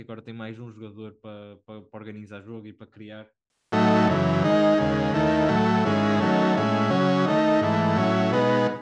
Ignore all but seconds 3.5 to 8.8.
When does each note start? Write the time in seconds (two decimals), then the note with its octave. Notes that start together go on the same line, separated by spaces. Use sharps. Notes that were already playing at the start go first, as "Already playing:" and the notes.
3.72 A2 F#3 A3 D#4
4.08 F#2 C#3 E3
4.44 D#3 G#3 D#4
4.78 D#2 C#3 G#3
5.14 D#2 D#3 A3 E4
5.49 A2 F#3 A3
5.84 G#2 D#3 G#3 C#4 E4
6.19 D#3 F#3 A3 C#4
6.55 A2 G#3 C#4 E4
6.90 C#3 F#3 C#4
7.26 D#3 A3 D#4
7.61 G#2 E3 A3
7.96 A2 F#3 C#4 E4
8.31 B2 G#3 B3 D#4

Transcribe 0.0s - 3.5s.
Agora tem mais um jogador para, para, para organizar jogo e para criar,